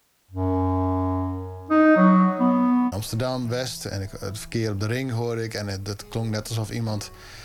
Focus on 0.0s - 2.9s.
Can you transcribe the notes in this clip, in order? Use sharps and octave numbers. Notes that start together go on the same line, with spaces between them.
F#2
D#4
F#3
B3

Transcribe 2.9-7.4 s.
Amsterdam West. En ik, het verkeer op de ring hoorde ik. En het, dat klonk net alsof iemand,